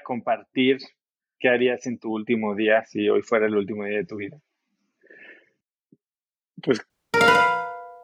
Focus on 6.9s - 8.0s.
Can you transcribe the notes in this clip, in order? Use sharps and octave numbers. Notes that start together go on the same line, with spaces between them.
A#4
F5
B4
F5